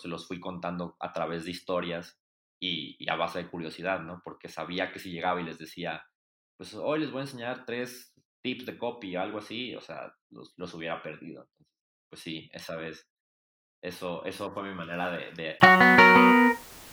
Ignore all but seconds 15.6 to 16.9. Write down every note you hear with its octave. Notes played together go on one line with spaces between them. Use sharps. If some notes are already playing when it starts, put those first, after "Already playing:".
F#3 F#4
B3
F#3 A#4
B3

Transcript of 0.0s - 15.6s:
se los fui contando a través de historias y, a base de curiosidad, ¿no? Porque sabía que si llegaba y les decía, pues hoy les voy a enseñar tres tips de copy, algo así, o sea, los, los hubiera perdido. Entonces, pues sí, esa vez, eso, eso fue mi manera de,